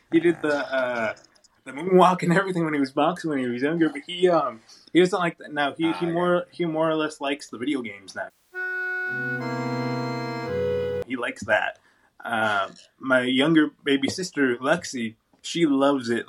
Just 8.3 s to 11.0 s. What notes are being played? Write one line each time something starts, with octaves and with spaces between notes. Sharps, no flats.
F#4
C3 A3 B3
A#3 E4 C6
F#2 G#4 B4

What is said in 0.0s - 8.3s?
he did the uh, the moonwalk and everything when he was boxing when he was younger. But he um he doesn't like that now. He he Ah, more he more or less likes the video games now.